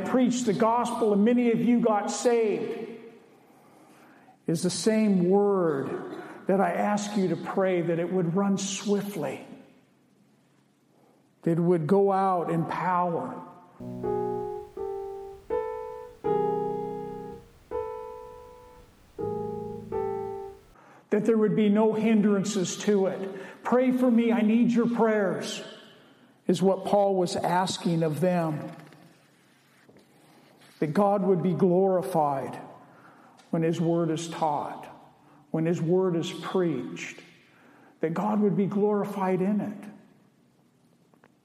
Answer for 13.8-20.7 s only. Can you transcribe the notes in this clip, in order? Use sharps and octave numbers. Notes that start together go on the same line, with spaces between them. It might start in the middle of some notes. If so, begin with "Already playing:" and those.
Already playing: B2 F#3
F#4 G#4
G4 A4
A4 B4
C3 E3 G3 G#4 A#4
A4 B4
A2 E3 G3 G#4 A#4
G4 A4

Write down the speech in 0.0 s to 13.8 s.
preached the gospel and many of you got saved is the same word that I ask you to pray that it would run swiftly, that would go out in power,